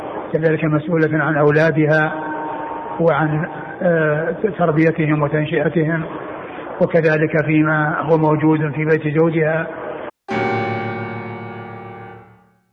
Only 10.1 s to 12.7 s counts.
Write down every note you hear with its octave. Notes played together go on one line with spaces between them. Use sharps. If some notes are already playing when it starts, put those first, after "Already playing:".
D1 D2 A#2 C#4 G4